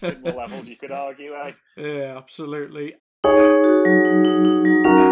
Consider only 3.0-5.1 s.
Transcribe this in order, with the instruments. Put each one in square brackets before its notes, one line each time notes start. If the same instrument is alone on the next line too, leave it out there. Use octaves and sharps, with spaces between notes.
[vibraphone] D#4 [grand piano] G#4 C#5
[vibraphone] D#4
F#4
F#3
D#4
D#4
D#4
F#3
[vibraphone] C#4 [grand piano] F#4 A#4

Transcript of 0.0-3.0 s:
Similar levels, you could argue, eh? Yeah, absolutely.